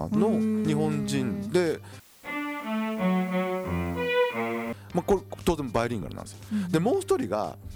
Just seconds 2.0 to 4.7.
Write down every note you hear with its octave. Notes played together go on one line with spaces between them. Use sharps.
D4
A3
F#3
F#3
F2
B4
A#2